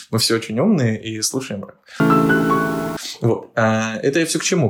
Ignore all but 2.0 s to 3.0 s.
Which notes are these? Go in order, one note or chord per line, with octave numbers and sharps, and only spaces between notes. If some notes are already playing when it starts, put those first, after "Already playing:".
Already playing: C#3 E3 A3 F6
E6
F#6
C#6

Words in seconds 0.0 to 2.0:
Мы все очень умные и слушаем рэп.